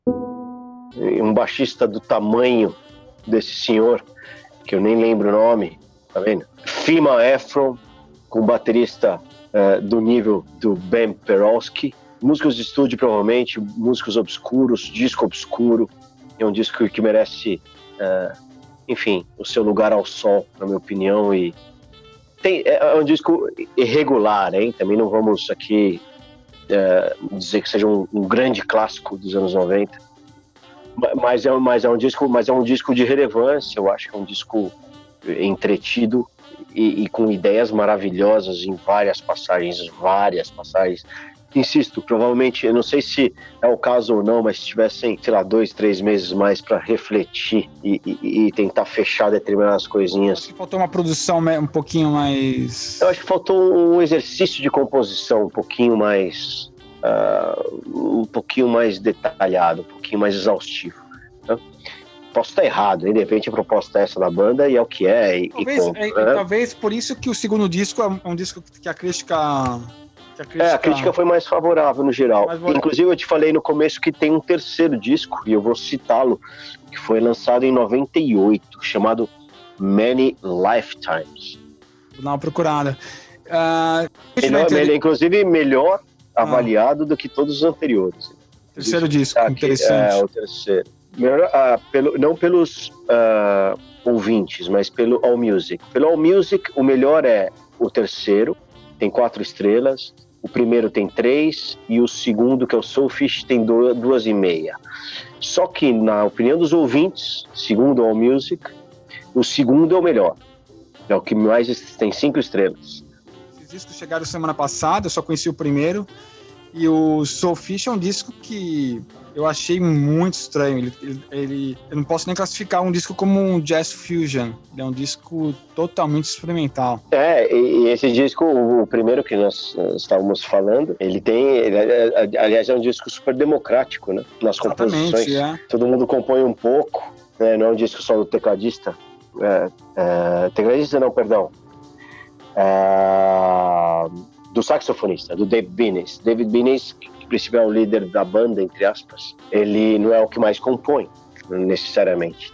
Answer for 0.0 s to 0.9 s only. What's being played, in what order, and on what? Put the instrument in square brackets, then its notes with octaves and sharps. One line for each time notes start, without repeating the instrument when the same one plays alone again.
[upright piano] B3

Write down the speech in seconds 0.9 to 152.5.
Um baixista do tamanho desse senhor, que eu nem lembro o nome, tá vendo? Fima Efron, com baterista uh, do nível do Ben Perowski. Músicos de estúdio, provavelmente, músicos obscuros, disco obscuro. É um disco que merece, uh, enfim, o seu lugar ao sol, na minha opinião. E tem, é, é um disco irregular, hein? Também não vamos aqui uh, dizer que seja um, um grande clássico dos anos 90 mas é, mas é um disco mas é um disco de relevância eu acho que é um disco entretido e, e, com ideias maravilhosas em várias passagens, várias passagens. Insisto, provavelmente, eu não sei se é o caso ou não, mas se tivessem, sei lá, dois, três meses mais para refletir e, e, e, tentar fechar determinadas coisinhas. Acho que faltou uma produção um pouquinho mais. Eu acho que faltou um exercício de composição um pouquinho mais. Uh, um pouquinho mais detalhado, um pouquinho mais exaustivo. Né? posso estar errado, hein? de repente a proposta é essa da banda e é o que é. E, talvez, e é, né? talvez por isso que o segundo disco é um disco que a crítica. Que a crítica... É, a crítica foi mais favorável no geral. Inclusive, eu te falei no começo que tem um terceiro disco, e eu vou citá-lo, que foi lançado em 98, chamado Many Lifetimes. Vou dar uma procurada. Uh, ele, é, ele é, inclusive, melhor ah. avaliado do que todos os anteriores. Terceiro disco, tá interessante. É, o terceiro melhor, uh, pelo, não pelos uh, ouvintes, mas pelo All Music. Pelo All Music, o melhor é o terceiro, tem quatro estrelas. O primeiro tem três e o segundo, que é o Soulfish, tem duas e meia. Só que, na opinião dos ouvintes, segundo All Music, o segundo é o melhor. É o que mais tem cinco estrelas. Esses discos chegaram semana passada, eu só conheci o primeiro. E o Soulfish é um disco que eu achei muito estranho. Ele, ele, ele, eu não posso nem classificar um disco como um jazz fusion. Ele é um disco totalmente experimental. É, e, e esse disco, o, o, primeiro que nós estávamos falando, ele tem, ele, é, é, aliás, é um disco super democrático, né? Nas composições. É. Todo mundo compõe um pouco, né? Não é um disco só do tecladista. É, é, tecladista não, perdão. É, do saxofonista, do David Binnis. David Binnis princípio é o líder da banda, entre aspas, ele não é o que mais compõe, necessariamente.